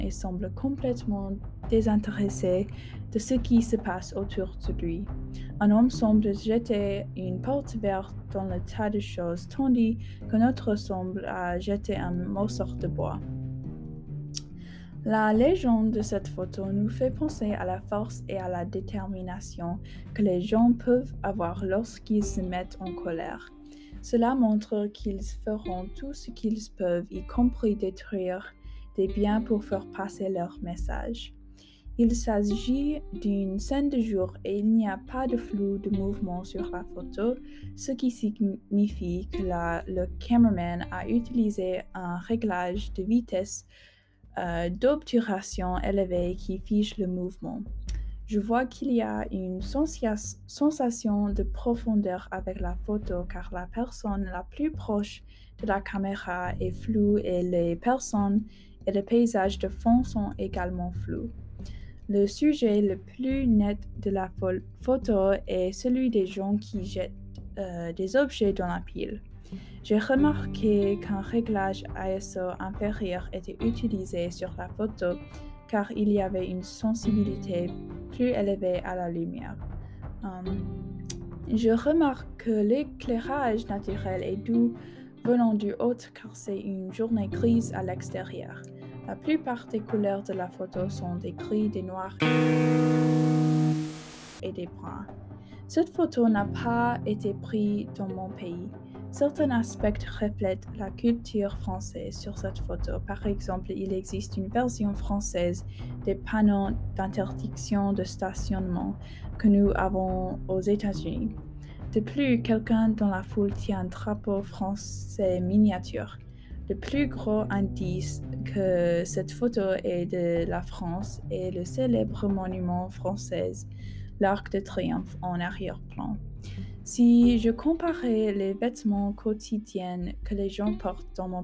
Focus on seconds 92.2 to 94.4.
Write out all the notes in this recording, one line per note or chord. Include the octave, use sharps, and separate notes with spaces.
D#3 B3